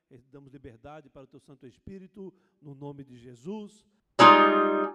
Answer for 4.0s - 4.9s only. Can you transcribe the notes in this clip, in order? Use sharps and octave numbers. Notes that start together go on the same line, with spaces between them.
G3 G#3 D#4 F4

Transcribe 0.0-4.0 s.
damos liberdade para o teu Santo Espírito, no nome de Jesus.